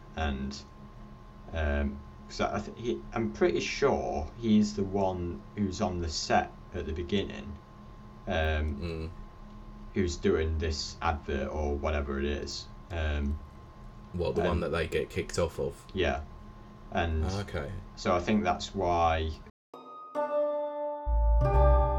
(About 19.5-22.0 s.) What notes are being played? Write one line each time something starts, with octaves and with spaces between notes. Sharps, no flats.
D#6
D4 A5
A1
C3 D4 G4
B1 G#5 A5 D6